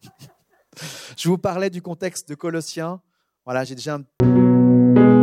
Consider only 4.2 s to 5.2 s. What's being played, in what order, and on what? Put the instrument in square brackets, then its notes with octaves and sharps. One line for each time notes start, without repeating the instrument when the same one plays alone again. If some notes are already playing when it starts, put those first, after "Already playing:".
Already playing: [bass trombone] B2 [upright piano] F#3 C#4
[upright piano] F#3
G#3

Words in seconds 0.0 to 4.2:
Je vous parlais du contexte de Colossiens. Voilà, j'ai déjà un